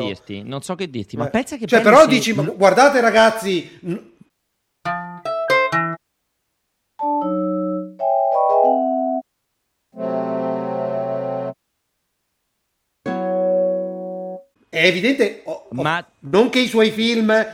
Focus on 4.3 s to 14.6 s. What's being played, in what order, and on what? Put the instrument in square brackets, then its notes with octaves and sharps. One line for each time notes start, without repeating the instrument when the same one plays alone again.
[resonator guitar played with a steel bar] F3
E5
C5
E3
[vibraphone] D4 D5 A5
F#3 D#4 C#5 E6
C#5 E5 G5 G#5
B4 D5 D#5 G5 B5 C#6
G#4 B4 D#5 E5 G5 G#5
C4 E5 F#5
[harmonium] C3 F#3 A3 C4
[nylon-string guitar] F#3 B3 E4 C#5